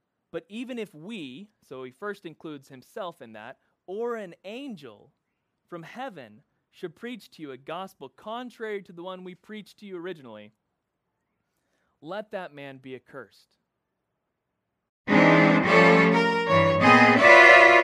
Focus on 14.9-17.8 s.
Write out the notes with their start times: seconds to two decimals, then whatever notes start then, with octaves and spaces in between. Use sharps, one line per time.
15.09 E3 G#3 C4 D4 D#4
15.63 F3 G3 A3 C#4 A4 C#5
16.15 A#4
16.47 G2 E3 C#5
16.80 A#2 B3 C4 G#4 D#5
17.18 F4 F#4 B4 C#5 D5 E5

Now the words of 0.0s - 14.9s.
But even if we, so he first includes himself in that, or an angel from heaven should preach to you a gospel contrary to the one we preached to you originally, let that man be accursed.